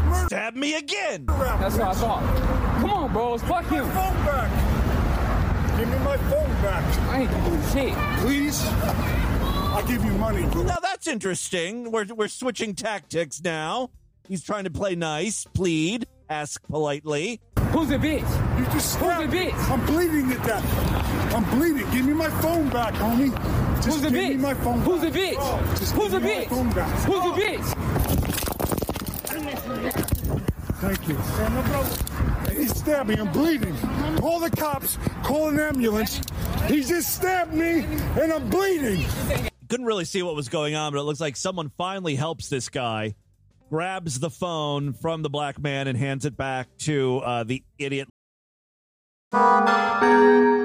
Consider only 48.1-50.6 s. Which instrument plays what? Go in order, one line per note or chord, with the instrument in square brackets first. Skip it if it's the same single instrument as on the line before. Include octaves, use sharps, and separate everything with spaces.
[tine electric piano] G#3 G5 [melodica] A#3 B3 B4
[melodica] A4 D5 F5 [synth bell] A#5 D6 F6
[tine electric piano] B3 [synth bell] G#4 G#6 [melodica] G5 [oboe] A#5